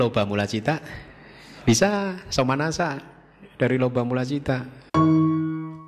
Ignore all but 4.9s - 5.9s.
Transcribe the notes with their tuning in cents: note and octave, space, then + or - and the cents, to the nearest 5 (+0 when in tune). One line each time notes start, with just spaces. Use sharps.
D#3 +40 C#6 +0